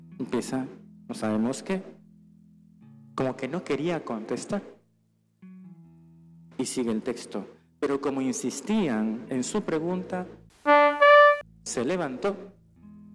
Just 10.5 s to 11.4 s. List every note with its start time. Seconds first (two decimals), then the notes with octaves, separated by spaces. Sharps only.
10.67 D4
11.01 D5